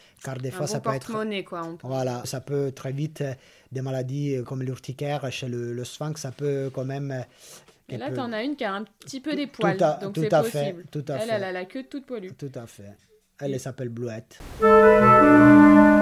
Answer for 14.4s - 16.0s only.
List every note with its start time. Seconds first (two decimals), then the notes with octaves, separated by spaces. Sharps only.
14.62 G#3 A4
14.81 B4
15.00 B2 A4
15.19 D4
15.39 G#3
15.76 G#3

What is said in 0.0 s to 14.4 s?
car des Un fois, bon ça peut être... quoi. on peut- Voilà, ça peut très vite, euh, des maladies euh, comme l'urticaire chez le, le sphinx, ça peut quand même... Et là, peut- t'en as une qui a un petit peu des Tout poils, à- donc tout c'est à possible. fait, tout à elle, fait. elle a la queue toute poilue. Tout à fait. Elle elle s'appelle Bluette.